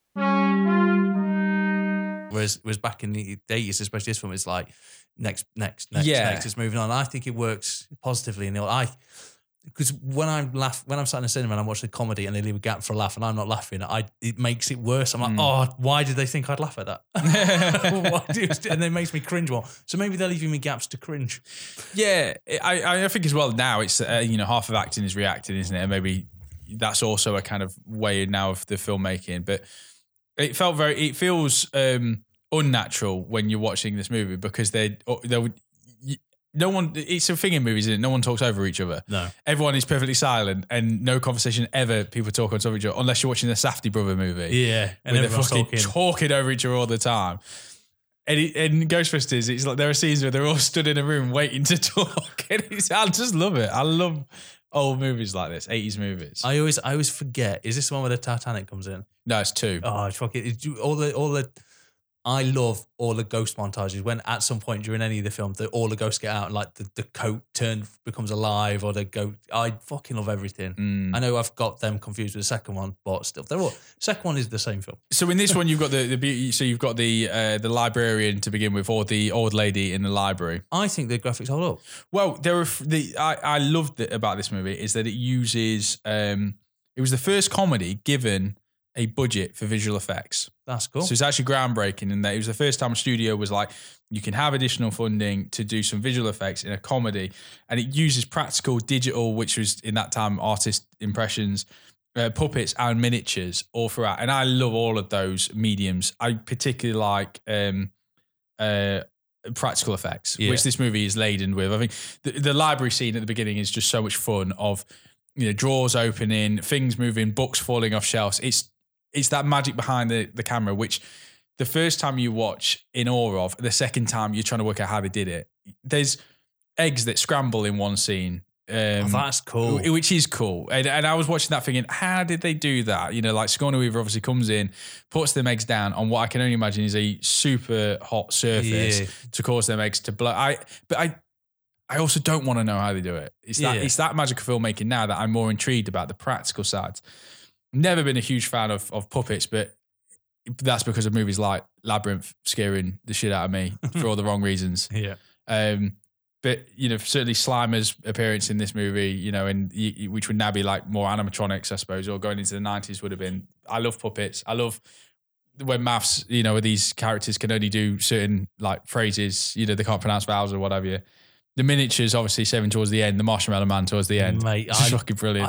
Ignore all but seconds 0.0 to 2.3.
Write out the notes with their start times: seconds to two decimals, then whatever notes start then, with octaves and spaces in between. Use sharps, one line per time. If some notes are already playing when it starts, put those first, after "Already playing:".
0.16 G3 C#4
0.66 F4
1.15 G3 D#4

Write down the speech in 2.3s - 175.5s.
Whereas, whereas back in the eighties, especially this film, it's like next, next, next, Yeah. next. It's moving on. I think it works positively in the. I because when I'm laugh, when I'm sat in a cinema and I'm watching a comedy and they leave a gap for a laugh and I'm not laughing, I it makes it worse. I'm like, Mm. oh, why did they think I'd laugh at that? And it makes me cringe more. So maybe they're leaving me gaps to cringe. Yeah, I, I think as well now it's uh, you know half of acting is reacting, isn't it? And maybe that's also a kind of way now of the filmmaking. But it felt very, it feels um, unnatural when you're watching this movie because they they would. No one. It's a thing in movies, isn't it? No one talks over each other. No. everyone is perfectly silent, and no conversation ever. People talk on top of each other, unless you're watching the Safdie Brother movie. Yeah, and they're fucking talking. talking over each other all the time. And it, in Ghostbusters, it's like there are scenes where they're all stood in a room waiting to talk. And it's, I just love it. I love old movies like this, 80s movies. I always, I always forget. Is this the one where the Titanic comes in? no, it's two. Oh, fuck it. It's all the, all the. I love all the ghost montages when at some point during any of the films, the, all the ghosts get out and like the, the coat turn becomes alive or the goat. I fucking love everything. Mm. I know I've got them confused with the second one, but still, they're all. Second one is the same film. So in this one, you've got the, the beauty. So you've got the uh, the librarian to begin with, or the old lady in the library. I think the graphics hold up. Well, there are the I, I loved it about this movie is that it uses um it was the first comedy given a budget for visual effects. That's cool. So it's actually groundbreaking in that it was the first time a studio was like, you can have additional funding to do some visual effects in a comedy, and it uses practical digital, which was in that time artist impressions, uh, puppets and miniatures all throughout. And I love all of those mediums. I particularly like um, uh, practical effects, Yeah. which this movie is laden with. I think the, the library scene at the beginning is just so much fun. Of you know drawers opening, things moving, books falling off shelves. It's it's that magic behind the, the camera, which the first time you watch in awe of, the second time you're trying to work out how they did it. There's eggs that scramble in one scene. Um, Oh, that's cool. Which is cool. And, and I was watching that thinking, how did they do that? You know, like Sigourney Weaver obviously comes in, puts them eggs down on what I can only imagine is a super hot surface Yeah. to cause them eggs to blow. I, but I, I also don't want to know how they do it. It's that Yeah. it's that magic of filmmaking now that I'm more intrigued about the practical sides. Never been a huge fan of of puppets, but that's because of movies like Labyrinth scaring the shit out of me for all the wrong reasons. yeah. Um, but you know, certainly Slimer's appearance in this movie, you know, and which would now be like more animatronics, I suppose, or going into the nineties would have been. I love puppets. I love when maths, you know, where these characters can only do certain like phrases, you know, they can't pronounce vowels or whatever. The miniatures, obviously, seven towards the end. The Marshmallow Man towards the end, Mate, It's I- fucking brilliant.